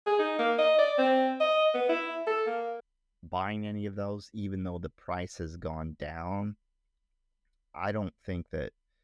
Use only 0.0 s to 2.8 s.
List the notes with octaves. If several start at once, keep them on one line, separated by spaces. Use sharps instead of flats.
G#4
D#4
A#3
D#5
D5
C4
D#5
B3
E4
A4
A#3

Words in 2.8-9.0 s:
buying any of those, even though the price has gone down. I don't think that